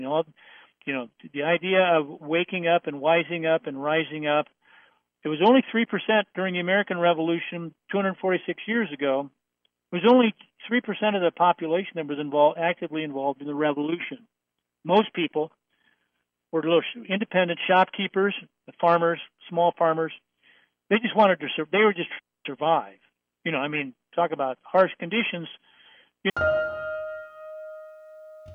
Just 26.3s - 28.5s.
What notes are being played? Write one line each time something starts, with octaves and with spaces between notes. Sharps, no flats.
D#5 F6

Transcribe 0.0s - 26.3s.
all, you know, the idea of waking up and wising up and rising up. It was only three percent during the American Revolution 246 years ago. Was only three percent of the population that was involved, actively involved in the revolution. Most people were independent shopkeepers, farmers, small farmers. They just wanted to. They were just survive. You know, I mean, talk about harsh conditions you